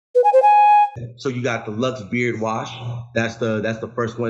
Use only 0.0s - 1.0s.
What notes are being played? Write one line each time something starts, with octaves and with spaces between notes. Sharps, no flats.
B4
G#5
C5
G#5